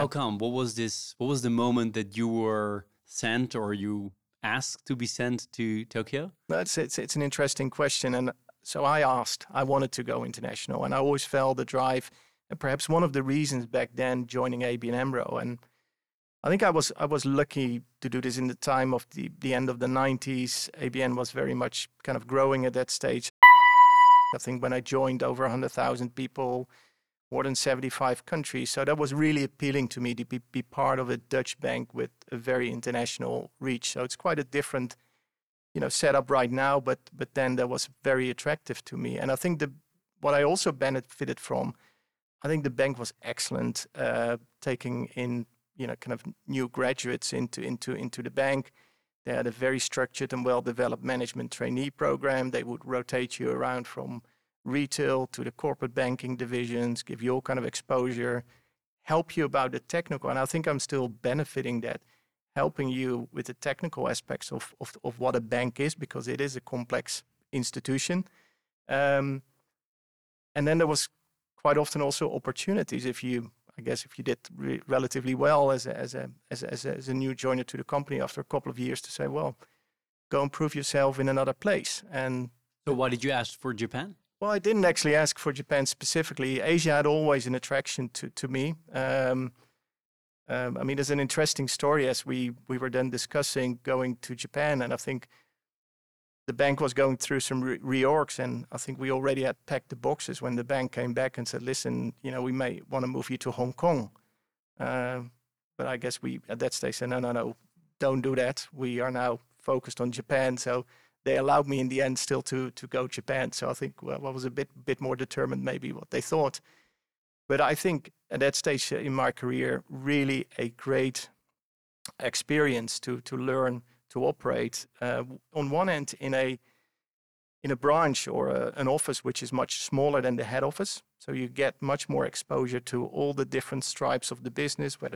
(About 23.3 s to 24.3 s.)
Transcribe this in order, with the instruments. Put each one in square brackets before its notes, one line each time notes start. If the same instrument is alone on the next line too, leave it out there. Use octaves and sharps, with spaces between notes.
[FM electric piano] B5